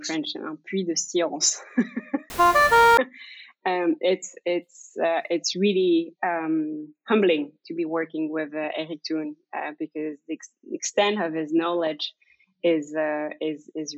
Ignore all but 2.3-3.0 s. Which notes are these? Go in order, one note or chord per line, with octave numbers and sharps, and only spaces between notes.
F4
D5
A#4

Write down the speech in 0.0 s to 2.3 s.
French, un puits de science.